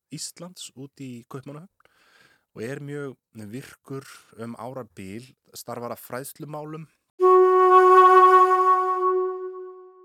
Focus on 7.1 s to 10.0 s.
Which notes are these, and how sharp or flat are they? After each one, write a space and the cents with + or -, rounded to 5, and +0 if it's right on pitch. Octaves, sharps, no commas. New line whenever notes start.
F#4 +0